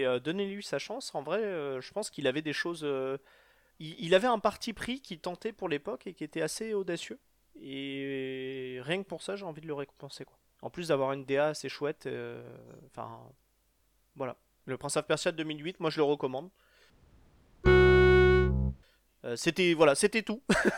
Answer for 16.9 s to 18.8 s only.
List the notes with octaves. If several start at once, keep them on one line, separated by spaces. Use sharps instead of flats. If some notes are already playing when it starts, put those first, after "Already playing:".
C2 F#4